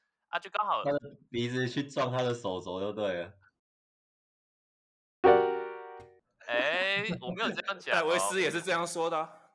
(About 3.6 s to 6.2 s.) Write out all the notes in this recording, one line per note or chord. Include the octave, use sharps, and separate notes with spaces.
F#4 G4 A#4 D5 F#5